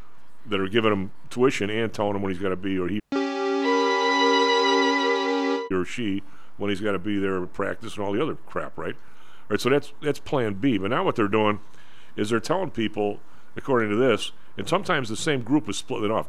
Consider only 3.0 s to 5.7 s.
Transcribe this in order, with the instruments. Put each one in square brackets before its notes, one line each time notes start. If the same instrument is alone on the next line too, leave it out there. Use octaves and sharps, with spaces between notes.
[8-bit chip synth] C#4 G4
[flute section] A#4 [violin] B5 B6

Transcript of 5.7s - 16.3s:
or she, when he's got to be there at practice and all the other crap, right? All right, so that's that's Plan B. But now what they're doing is they're telling people, according to this, and sometimes the same group is splitting off.